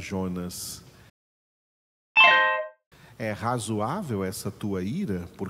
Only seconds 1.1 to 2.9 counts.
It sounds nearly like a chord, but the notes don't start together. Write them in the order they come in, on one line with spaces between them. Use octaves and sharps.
A5 C6 F5 D#5 C5